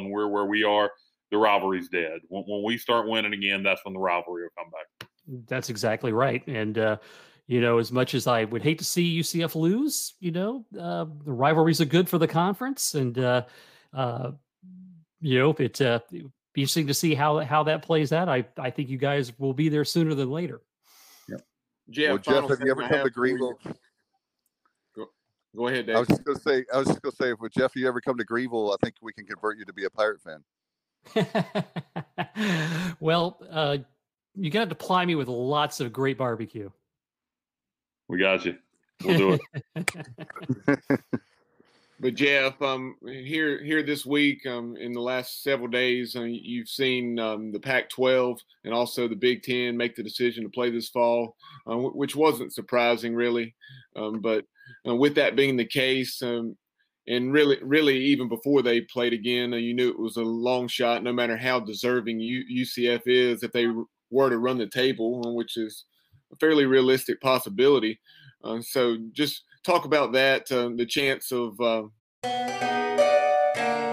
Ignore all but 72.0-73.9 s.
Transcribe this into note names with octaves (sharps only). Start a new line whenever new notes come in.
B3
G4
B3 D#4 G#4
D5 D#5 F5 F#5
D3 A#3 D4